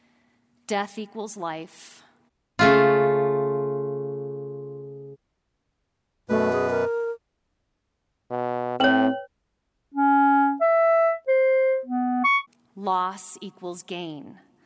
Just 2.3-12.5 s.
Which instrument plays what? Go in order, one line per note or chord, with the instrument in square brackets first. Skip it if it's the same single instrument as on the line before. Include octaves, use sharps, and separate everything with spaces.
[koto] C#3 A3 F4
[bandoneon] F#2 B2 B4 [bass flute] A3
[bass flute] G#4
A#4
[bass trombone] B2
[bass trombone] A2 [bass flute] C4 [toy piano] B4 C#5 [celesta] G5 F#7
[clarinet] C#4
E5
C5
B3
C#6